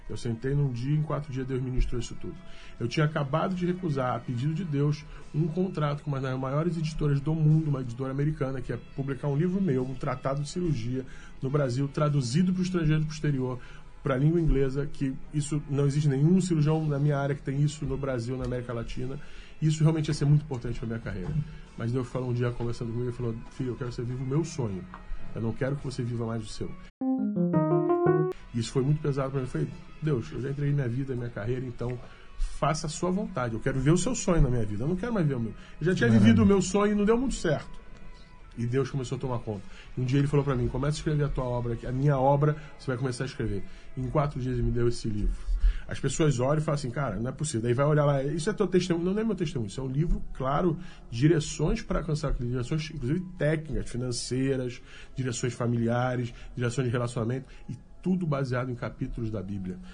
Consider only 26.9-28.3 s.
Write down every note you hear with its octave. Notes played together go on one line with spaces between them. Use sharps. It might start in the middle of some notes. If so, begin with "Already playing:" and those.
C4
G#3
F3
D#3 D#4
F4
F4
D#3 F#4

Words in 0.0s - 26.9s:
Eu sentei num dia em quatro dias Deus ministrou isso tudo. Eu tinha acabado de recusar, a pedido de Deus, um contrato com uma das maiores editoras do mundo, uma editora americana, que ia publicar um livro meu, um tratado de cirurgia no Brasil, traduzido para o estrangeiro exterior, para a língua inglesa, que isso não existe nenhum cirurgião na minha área que tem isso no Brasil, na América Latina. Isso realmente ia ser muito importante para minha carreira. Mas Deus falou um dia conversando comigo, ele falou: "Filho, eu quero que você viva o meu sonho. Eu não quero que você viva mais o seu.